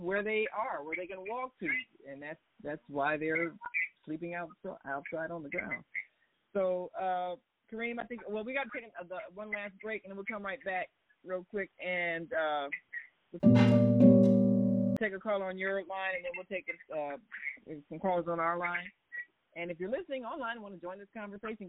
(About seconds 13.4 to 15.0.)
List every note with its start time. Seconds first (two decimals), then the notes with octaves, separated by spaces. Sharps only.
13.43 A#2 G3 B3 D5
13.72 D5
14.00 A#2 G3 B3 C#5